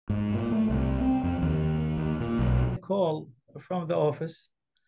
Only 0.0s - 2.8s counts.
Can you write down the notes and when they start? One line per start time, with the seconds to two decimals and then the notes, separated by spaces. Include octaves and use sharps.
0.10 G#2
0.34 A#2
0.52 A3
0.70 C2
1.01 C4
1.23 F2
1.42 D#2
1.97 D#2
2.20 A#2
2.39 B1